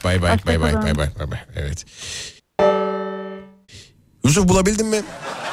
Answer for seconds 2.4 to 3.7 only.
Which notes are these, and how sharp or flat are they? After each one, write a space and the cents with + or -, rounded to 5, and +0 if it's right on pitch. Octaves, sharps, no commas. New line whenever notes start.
G3 -30 A4 -30 D5 +20